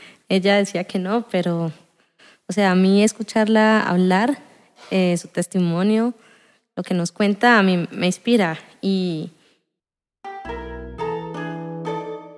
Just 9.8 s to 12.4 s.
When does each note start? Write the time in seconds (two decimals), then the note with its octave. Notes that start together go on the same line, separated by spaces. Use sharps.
10.24 G4
10.45 B1 E4 A#4
10.98 E3 G#4 A4 A#5
11.34 E3 D4 G#4
11.85 D#4 A4 D5